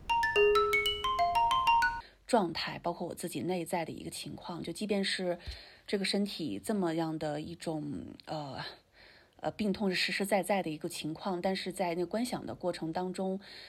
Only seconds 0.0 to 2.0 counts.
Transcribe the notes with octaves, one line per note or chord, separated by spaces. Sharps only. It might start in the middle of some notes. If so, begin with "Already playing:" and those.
A#5
A6
G#4
E6
C#7
F#7
C6
F5
A#5
C6
A#5
F#6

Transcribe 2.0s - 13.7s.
状态，包括我自己内在的一个情况。就即便是这个身体这么样的一种呃呃病痛是实实在在的一个情况，但是在那观想的过程当中。